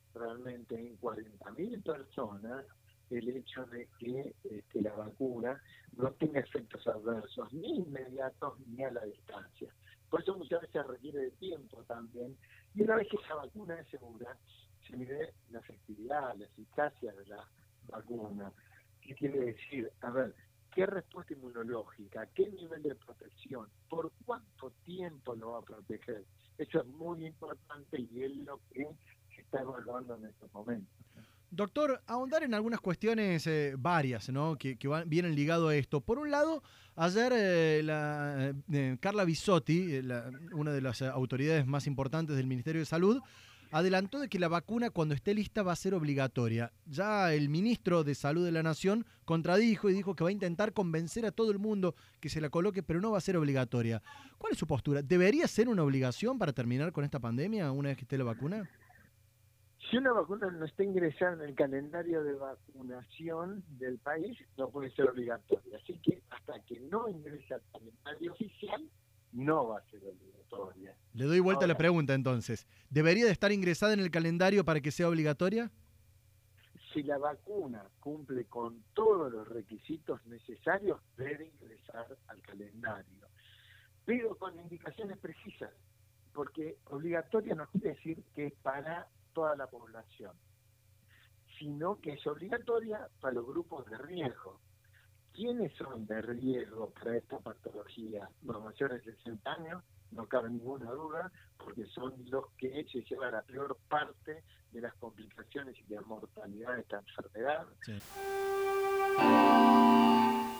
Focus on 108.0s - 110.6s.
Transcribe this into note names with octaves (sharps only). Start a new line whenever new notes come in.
G4
A#3 C4 D4 F4 A5 B5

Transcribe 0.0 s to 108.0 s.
realmente en 40.000 personas el hecho de que este, la vacuna no tenga efectos adversos ni inmediatos ni a la distancia. Por eso muchas veces requiere de tiempo también. Y una vez que esa vacuna es segura, se mide la efectividad, la eficacia de la vacuna. ¿Qué quiere decir? A ver, ¿qué respuesta inmunológica? ¿Qué nivel de protección? ¿Por cuánto tiempo lo va a proteger? Eso es muy importante y es lo que se está evaluando en estos momentos. Doctor, ahondar en algunas cuestiones eh, varias ¿no? que, vienen ligado a esto. Por un lado, ayer eh, la, eh, Carla Bisotti, una de las autoridades más importantes del Ministerio de Salud, adelantó de que la vacuna cuando esté lista va a ser obligatoria. Ya el ministro de Salud de la Nación contradijo y dijo que va a intentar convencer a todo el mundo que se la coloque, pero no va a ser obligatoria. ¿Cuál es su postura? ¿Debería ser una obligación para terminar con esta pandemia una vez que esté la vacuna? Si una vacuna no está ingresada en el calendario de vacunación del país, no puede ser obligatoria. Así que hasta que no ingrese al calendario oficial, no va a ser obligatoria. Le doy vuelta a la pregunta entonces. ¿Debería de estar ingresada en el calendario para que sea obligatoria? Si la vacuna cumple con todos los requisitos necesarios, debe ingresar al calendario. Pero con indicaciones precisas, porque obligatoria no quiere decir que es para toda la población, sino que es obligatoria para los grupos de riesgo. ¿Quiénes son de riesgo para esta patología? Los mayores de 60 años, no cabe ninguna duda, porque son los que se llevan la peor parte de las complicaciones y de la mortalidad de esta enfermedad.